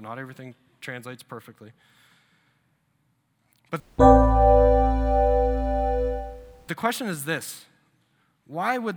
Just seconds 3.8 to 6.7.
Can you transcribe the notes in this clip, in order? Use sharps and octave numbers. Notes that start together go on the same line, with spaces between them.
A1 C4 B4 D5 G5